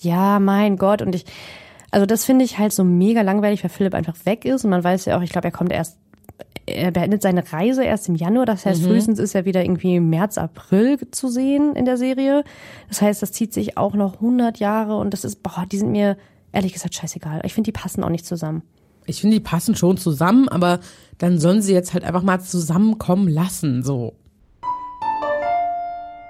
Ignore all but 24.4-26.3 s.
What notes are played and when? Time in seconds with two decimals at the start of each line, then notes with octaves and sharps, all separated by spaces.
24.63 B5
25.02 A5
25.22 D5
25.42 F5